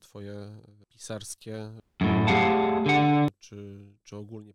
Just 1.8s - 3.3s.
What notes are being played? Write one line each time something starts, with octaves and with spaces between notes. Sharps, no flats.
F#2 A2
A3 G4 G#4 F5 F#5 A5
D3 F#5